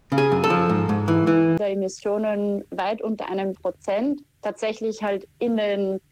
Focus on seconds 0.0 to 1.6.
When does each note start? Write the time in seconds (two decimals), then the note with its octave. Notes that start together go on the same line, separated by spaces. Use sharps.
0.12 C#3
0.18 G#4
0.32 F#2
0.44 A4
0.50 F3
0.69 G#2
0.89 G#2
1.08 E3
1.27 E3